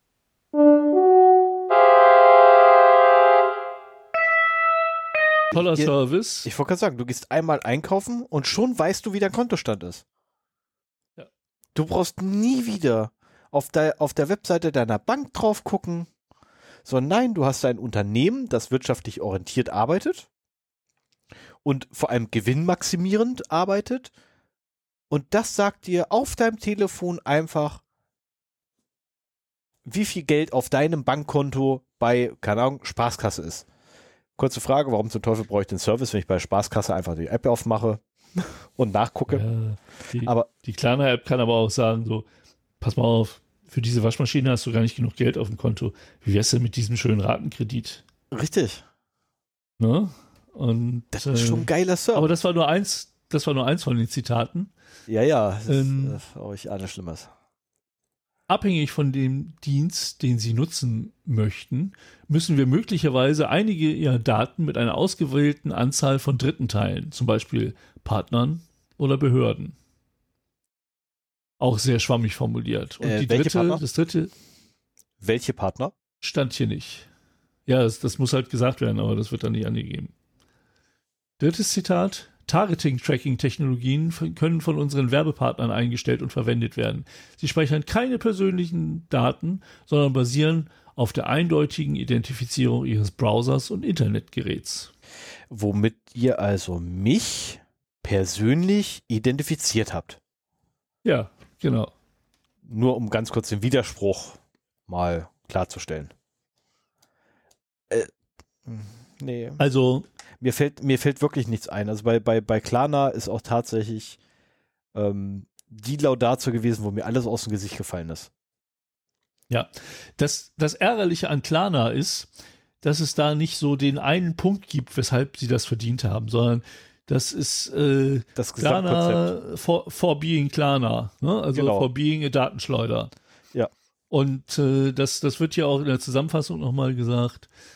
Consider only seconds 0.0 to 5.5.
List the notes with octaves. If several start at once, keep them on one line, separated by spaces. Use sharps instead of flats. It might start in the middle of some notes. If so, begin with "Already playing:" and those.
D4
F#4
G4 G#4 C5 E5 F5
E5
D#5